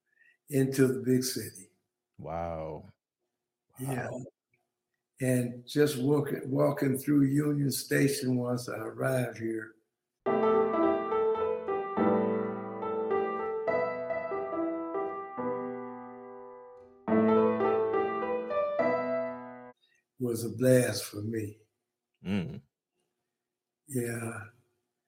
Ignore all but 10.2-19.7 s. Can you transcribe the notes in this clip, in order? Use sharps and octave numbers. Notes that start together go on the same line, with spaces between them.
B2 A3 G4
A4
G4
E4
G4
A4
A4
B4
G4
A2 G3 B3 A4
A4
G4
A4
B2 B3 E5
E5
G4
E4
G4
B2 B3
A2 A3
A4
B4
G4
A4
G4
B4
D5
B2 B3 E5